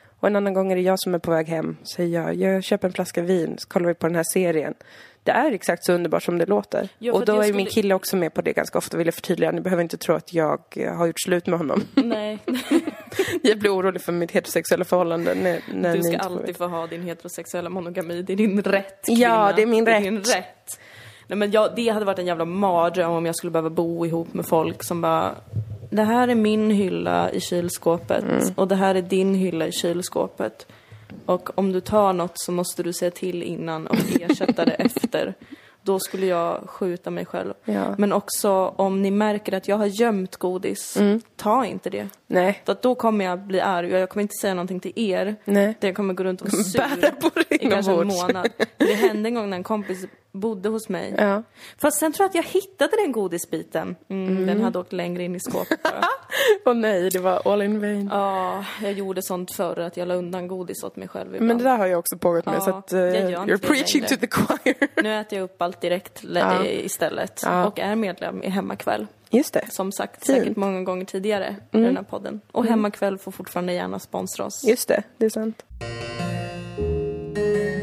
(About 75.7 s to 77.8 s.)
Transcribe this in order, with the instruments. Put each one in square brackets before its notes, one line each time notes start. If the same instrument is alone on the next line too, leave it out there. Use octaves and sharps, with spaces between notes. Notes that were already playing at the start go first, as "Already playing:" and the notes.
Already playing: [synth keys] A#1
[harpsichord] A#2
A#2
F3
[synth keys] D#2 D#3 A#3 D#4 G#4
[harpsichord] G#3
F#3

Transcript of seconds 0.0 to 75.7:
Och en annan gång är det jag som är på väg hem, säger jag. Jag köper en flaska vin, så kollar vi på den här serien. Det är exakt så underbart som det låter. Ja, och då jag är min skulle- kille också med på det ganska ofta, vill jag förtydliga. Ni behöver inte tro att jag har gjort slut med honom. Nej, jag blir orolig för mitt heterosexuella förhållande när, när du ska alltid få ha din heterosexuella monogami. Det är din rätt kvinna. Ja, det är min din rätt. rätt. Nej, men jag, det hade varit en jävla mardröm om jag skulle behöva bo ihop med folk som bara Det här är min hylla i kylskåpet Mm. och det här är din hylla i kylskåpet. Och om du tar något så måste du säga till innan och ersätta det efter. Då skulle jag skjuta mig själv. Ja. Men också om ni märker att jag har gömt godis, Mm. ta inte det. Nej. För då kommer jag bli arg och jag kommer inte säga någonting till er. Nej. Det jag kommer gå runt och sur Bära på det i kanske en månad. Det hände en gång när en kompis bodde hos mig. Ja. Fast sen tror jag att jag hittade den godisbiten. Mm, Den hade åkt längre in i skåpet. Åh nej, det var all in vain. Ja, jag gjorde sånt förr att jag la undan godis åt mig själv ibland. Men det där har jag också pågått med Ja, så att inte you're preaching to the choir. Nu äter jag upp allt direkt le- Ja. istället Ja. och är medlem i Hemmakväll. Just det. Som sagt Fint. säkert många gånger tidigare i den här podden. Och Hemmakväll får fortfarande gärna sponsra oss. Just det, det är sant.